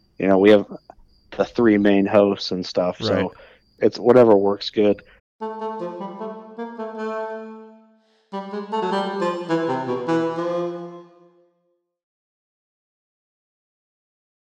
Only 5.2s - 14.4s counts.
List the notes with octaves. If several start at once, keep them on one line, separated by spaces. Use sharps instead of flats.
A3
A3
F3
G3
A3
A#3
A3
A3
G3
G#3
A3
F#3
G3
F3
E3
C3
B2
E3
F3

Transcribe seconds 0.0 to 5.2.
you know we have the three main hosts and stuff Right. so it's whatever works good